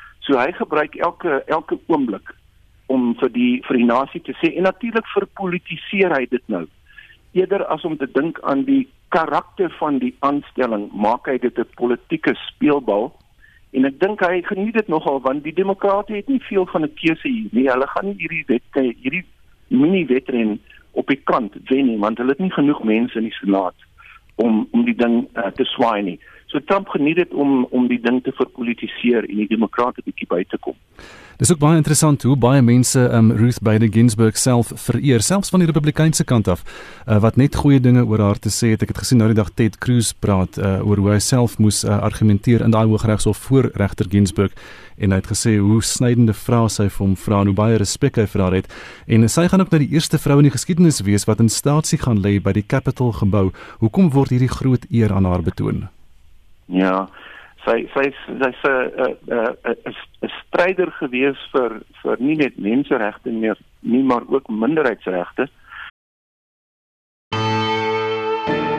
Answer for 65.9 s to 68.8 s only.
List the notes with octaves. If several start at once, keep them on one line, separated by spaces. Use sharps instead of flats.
A2 A4
A#1 D#3 A6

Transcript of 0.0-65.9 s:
So hy gebruik elke elke oomblik om vir die vir die nasie te sê en natuurlik verpolitiseer hy dit nou. Eerder as om te dink aan die karakter van die aanstelling, maak hy dit 'n politieke speelbal En ek dink hy geniet dit nogal want die demokrate het nie veel van 'n keuse hier nie. Hulle gaan nie hierdie wet hierdie mini wetren op die kant wen nie want hulle het nie genoeg mense in die senaat om om die ding uh, te swaai nie. So Trump geniet dit om om die ding te verpolitiseer en die demokrate bietjie by te kom. Dis ook baie interessant hoe baie mense um Ruth Bader Ginsburg self vereer, selfs van die Republikeinse kant af, uh, wat net goeie dinge oor haar te sê het. Ek het gesien nou die dag Ted Cruz praat uh, oor hoe hy self moes uh, argumenteer in daai Hooggeregshof voor regter Ginsburg en hy het gesê hoe snydende vrae sy vir hom vra en hoe baie respek hy vir haar het. En sy gaan ook nou die eerste vrou in die geskiedenis wees wat in staatsie gaan lê by die Capitol gebou. Hoekom word hierdie groot eer aan haar betoon? Ja, sy sy sy's 'n 'n 'n stryder gewees vir vir nie net menseregte meer nie maar ook minderheidsregte